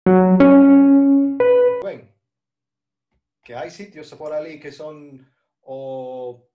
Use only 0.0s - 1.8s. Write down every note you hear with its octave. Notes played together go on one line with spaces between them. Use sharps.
F#3
C#4
B4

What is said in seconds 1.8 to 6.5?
ben. Que hai sitios por ali que son o,